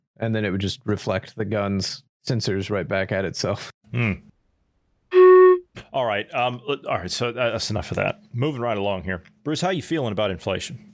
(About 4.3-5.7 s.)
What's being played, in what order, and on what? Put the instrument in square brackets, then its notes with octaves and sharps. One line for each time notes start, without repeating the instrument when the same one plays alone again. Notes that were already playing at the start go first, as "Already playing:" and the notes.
[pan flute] F#4